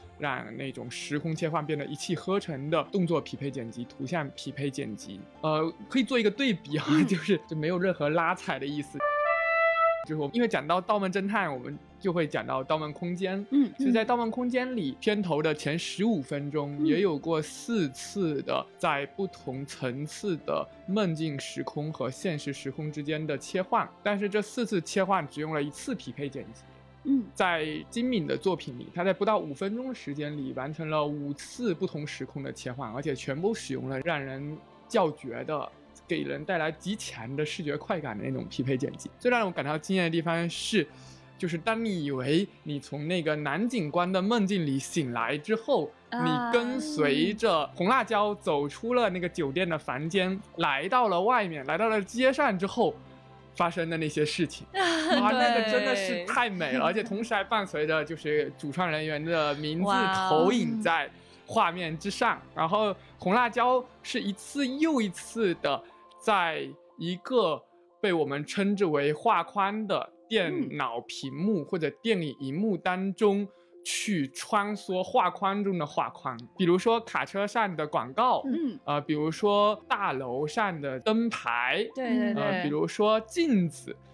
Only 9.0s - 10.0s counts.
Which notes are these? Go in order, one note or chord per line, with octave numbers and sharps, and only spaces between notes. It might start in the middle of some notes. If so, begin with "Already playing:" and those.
Already playing: D5
E5